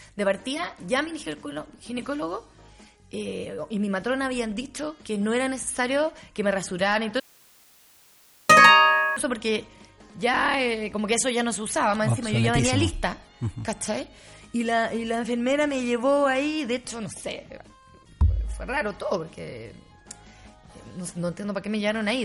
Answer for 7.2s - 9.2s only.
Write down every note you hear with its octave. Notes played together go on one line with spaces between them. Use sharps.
D#5
C#5
A#5